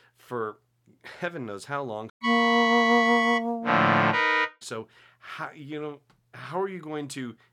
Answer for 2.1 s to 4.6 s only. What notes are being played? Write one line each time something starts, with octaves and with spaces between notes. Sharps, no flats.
A#3 B5 C#6
A2 D3 F3
D#4 A#4 B4